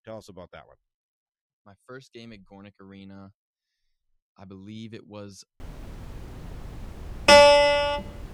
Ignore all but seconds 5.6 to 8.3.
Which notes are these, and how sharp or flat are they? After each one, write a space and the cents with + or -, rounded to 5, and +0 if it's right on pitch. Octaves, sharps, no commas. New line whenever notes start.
D4 -30